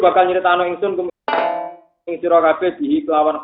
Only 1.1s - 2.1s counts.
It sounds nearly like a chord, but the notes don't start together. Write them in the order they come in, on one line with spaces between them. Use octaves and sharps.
D4 E3 F3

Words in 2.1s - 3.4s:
ing sira kabeh bihi kelawan